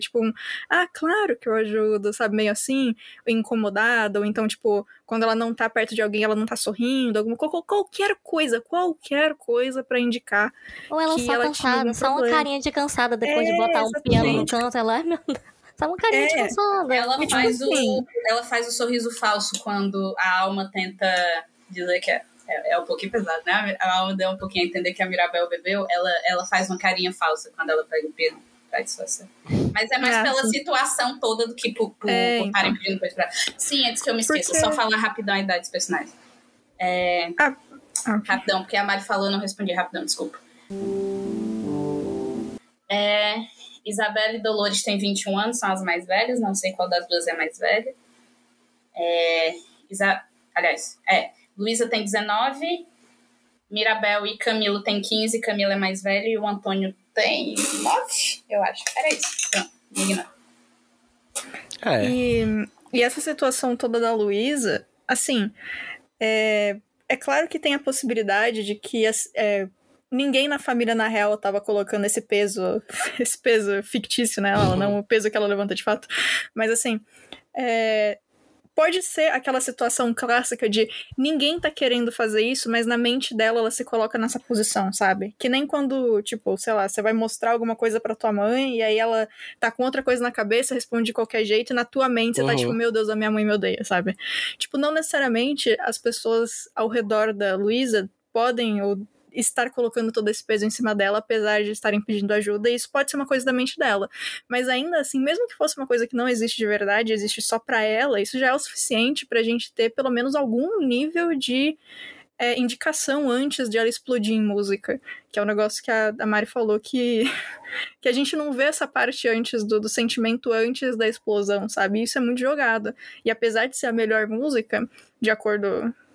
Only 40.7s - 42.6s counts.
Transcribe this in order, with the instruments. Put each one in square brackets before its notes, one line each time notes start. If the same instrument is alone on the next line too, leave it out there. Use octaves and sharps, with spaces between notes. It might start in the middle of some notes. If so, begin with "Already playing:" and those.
Already playing: [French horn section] G3
[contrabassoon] A2
C3
C3
A2
[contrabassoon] G2 [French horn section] D3
[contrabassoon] E2 [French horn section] C3
[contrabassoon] A2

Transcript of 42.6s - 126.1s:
É, Isabela e Dolores têm 21 anos, são as mais velhas, não sei qual das duas é mais velha. É, Isa, aliás, é, Luísa tem 19, Mirabel e Camilo têm 15, Camila é mais velha e o Antônio tem 9, eu acho. Era isso. Ignora. É. E, e essa situação toda da Luísa, assim, é, é claro que tem a possibilidade de que as- é, ninguém na família, na real, tava colocando esse peso, esse peso fictício nela, não o peso que ela levanta de fato. Mas assim, é, pode ser aquela situação clássica de ninguém tá querendo fazer isso, mas na mente dela ela se coloca nessa posição, sabe? Que nem quando, tipo, sei lá, você vai mostrar alguma coisa pra tua mãe e aí ela tá com outra coisa na cabeça, responde de qualquer jeito, e na tua mente você tá Uhum. tipo, meu Deus, a minha mãe me odeia, sabe? Tipo, não necessariamente as pessoas ao redor da Luísa podem ou estar colocando todo esse peso em cima dela, apesar de estarem pedindo ajuda, e isso pode ser uma coisa da mente dela. Mas ainda assim, mesmo que fosse uma coisa que não existe de verdade, existe só pra ela, isso já é o suficiente pra gente ter pelo menos algum nível de é, indicação antes de ela explodir em música. Que é um negócio que a, a Mari falou que, que a gente não vê essa parte antes do, do sentimento antes da explosão, sabe? Isso é muito jogado. E apesar de ser a melhor música, de acordo